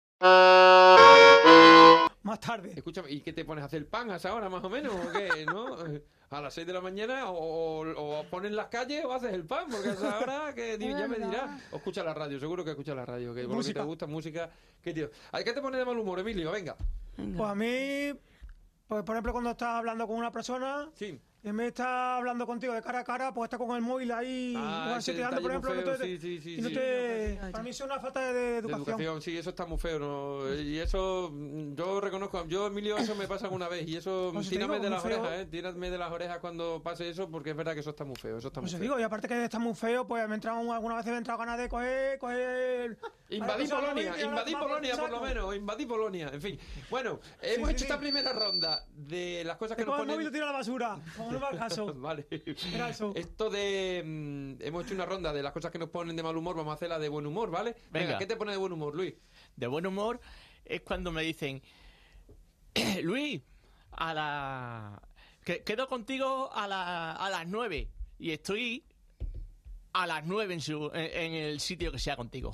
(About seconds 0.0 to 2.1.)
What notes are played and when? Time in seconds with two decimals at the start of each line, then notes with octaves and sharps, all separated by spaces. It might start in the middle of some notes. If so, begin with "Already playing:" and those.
0.23 F#3
0.97 A#4 C#5
1.46 E3 B4 C6